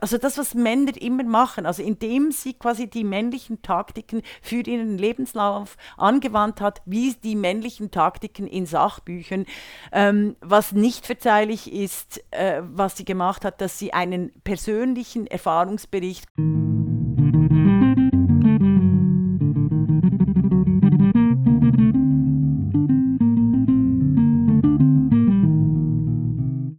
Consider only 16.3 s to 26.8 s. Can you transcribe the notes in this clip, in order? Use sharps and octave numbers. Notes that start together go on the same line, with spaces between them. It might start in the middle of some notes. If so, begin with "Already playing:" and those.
A1 D#3
A2
A1
A#2
C2
A#2 D3
C2 D#3
A2 D#3
A#1 G3
A2 C4
A#1 C4
F#2 C4
D3 A#3
F#1 A3
F#1 G3
G2 F#3
D3
G1
G1
A2 D3
A#1 D3
A2 D#3
A#1 D#3
C3 F#3
G3
D2 F#3
G3
C3 F#3
G3
D2 F#3
G2 F#3
D3 G3
F#3
A1 G3
A1 A#3
C3
D2 A#3
C3 A#3
A#3
D2 A3
D3 C4
D2
D3
D2
G2
D3 D4
A1 C4
A1
A2 A#3
A#1 A#3
A2 C4
A#1 C4
F#2
D3
F#1 A#3
F#1
D3 A3
D2 D4
D3 C4
D2
A2 A#3
A#1 G3
A2 D#3
A#1
A#2
A#1
A#2
A#1
C3